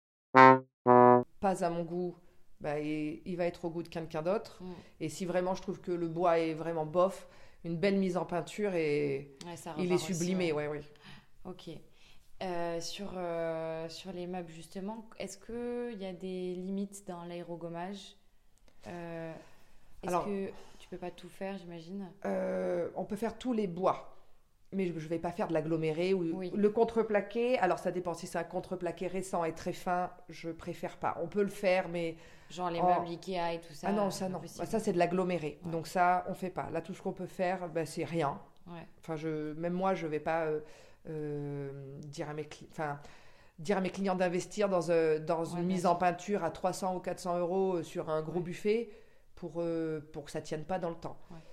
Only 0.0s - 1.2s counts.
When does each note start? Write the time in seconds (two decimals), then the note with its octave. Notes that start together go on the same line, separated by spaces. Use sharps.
0.36 C3
0.86 B2